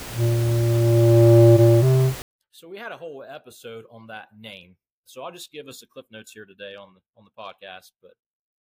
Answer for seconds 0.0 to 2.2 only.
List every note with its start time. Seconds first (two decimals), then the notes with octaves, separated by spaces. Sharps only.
0.11 A#2
1.57 A#2
1.82 C3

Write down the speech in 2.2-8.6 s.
So we had a whole episode on that name. So I'll just give us a cliff notes here today on the on the podcast. But